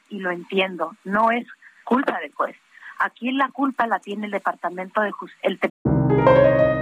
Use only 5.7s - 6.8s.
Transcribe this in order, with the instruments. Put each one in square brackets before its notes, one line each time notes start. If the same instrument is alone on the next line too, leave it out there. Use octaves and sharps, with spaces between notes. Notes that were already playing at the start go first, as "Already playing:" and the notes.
[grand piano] C2 C3 D#3
G#4
A#4
C5
C#5
D#5
D#5